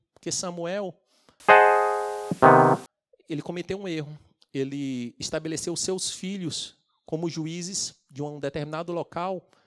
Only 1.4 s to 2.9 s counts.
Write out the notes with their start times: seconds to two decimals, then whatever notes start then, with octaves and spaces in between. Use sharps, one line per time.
1.49 G#4 C5 D#5 F#5 A5
2.42 C3 D#3 B3